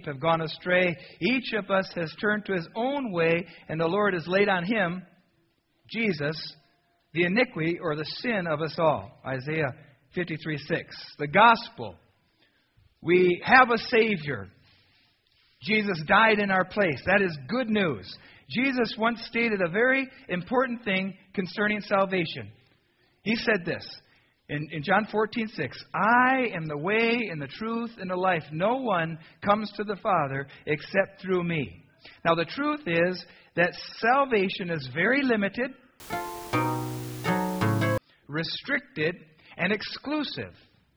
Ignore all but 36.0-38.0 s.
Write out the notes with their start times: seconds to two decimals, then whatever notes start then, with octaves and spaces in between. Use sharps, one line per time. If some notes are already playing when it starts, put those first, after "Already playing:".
36.10 F4 A4
36.53 B2 D#4 G5
37.24 F#3 D#4 A4 A#5
37.61 A2 C#3
37.81 E4 C5 C#5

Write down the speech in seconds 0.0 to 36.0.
have gone astray. Each of us has turned to his own way, and the Lord has laid on him, Jesus, the iniquity or the sin of us all. Isaiah 53 6. The gospel. We have a Savior. Jesus died in our place. That is good news. Jesus once stated a very important thing concerning salvation. He said this in, in John 14, 6 I am the way and the truth and the life. No one comes to the Father except through me. Now, the truth is that salvation is very limited,